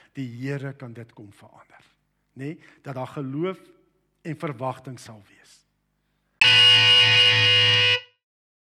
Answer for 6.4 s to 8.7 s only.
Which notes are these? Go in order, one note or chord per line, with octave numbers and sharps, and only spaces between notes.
B4 A5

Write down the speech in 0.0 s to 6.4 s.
Die Here kan dit kom verander, nê? Dat daar geloof en verwagting sal wees.